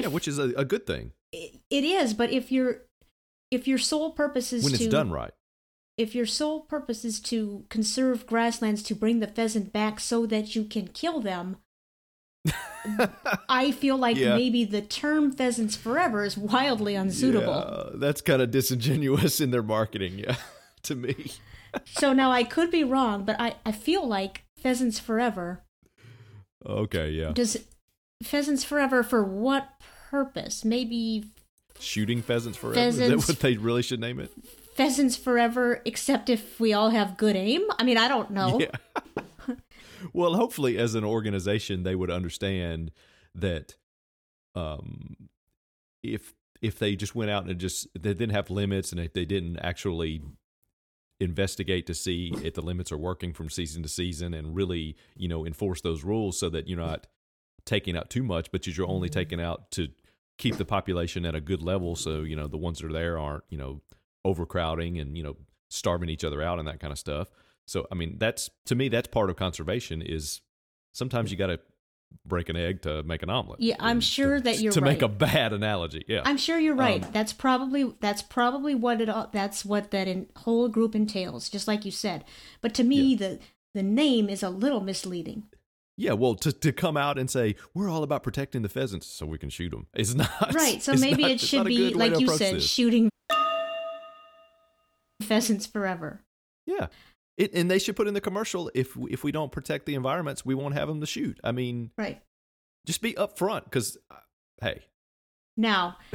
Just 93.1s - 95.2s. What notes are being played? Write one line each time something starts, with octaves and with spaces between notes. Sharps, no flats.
E5 D#6 F7